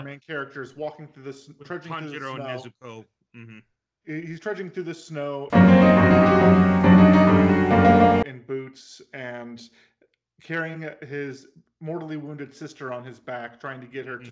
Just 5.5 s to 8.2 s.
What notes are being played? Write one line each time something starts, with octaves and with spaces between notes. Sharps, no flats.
F#2 F#3 A#3
C4
D#4
F#2 F#3 F#4
D#4
G4
F#4
F#2 F#3 D#4
F#2 F#3 D4
D#4
D#4
F#2 D3 G3
F#4
F#2 D3 G3 A#3
A#3
A#3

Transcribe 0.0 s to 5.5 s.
main character is walking through this, trudging through the snow. and Nezuko. Mhm. He's trudging through the snow